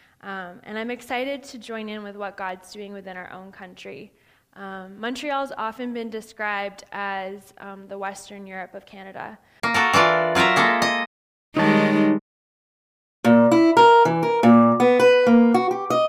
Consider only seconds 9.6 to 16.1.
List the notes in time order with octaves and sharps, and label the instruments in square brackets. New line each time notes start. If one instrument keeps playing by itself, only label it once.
[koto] A#3
F#4 A4 A#4
E3 D4 F4 D5
F#3 F4 A#4 E5 A#5
G#3 A#3 A4
D#5
[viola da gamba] D#3 G3 G#3 [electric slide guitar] D#4 C#5 A5
[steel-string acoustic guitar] A#2
E4
A#4
E3
A#4
A#2
B3
B4
A#3
F#4
G4
D#5